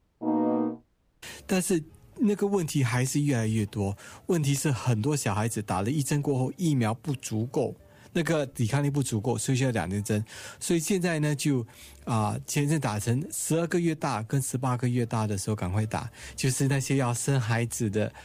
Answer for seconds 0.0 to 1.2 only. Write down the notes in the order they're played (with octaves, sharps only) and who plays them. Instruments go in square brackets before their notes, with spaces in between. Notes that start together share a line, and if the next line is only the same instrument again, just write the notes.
[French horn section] B2 A#3 D#4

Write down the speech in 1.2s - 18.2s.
但是那个问题还是越来越多。问题是很多小孩子打了一针过后，疫苗不足够，那个抵抗力不足够，所以需要两针针。所以现在呢，就啊、前阵打成十二个月大跟十八个月大的时候赶快打，就是那些要生孩子的